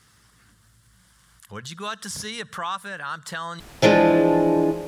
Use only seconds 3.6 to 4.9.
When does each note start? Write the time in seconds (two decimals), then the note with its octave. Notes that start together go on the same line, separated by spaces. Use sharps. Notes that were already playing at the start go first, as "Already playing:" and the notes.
3.82 E3 F3 G#3 D4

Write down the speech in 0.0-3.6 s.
What did you go out to see? A prophet? I'm telling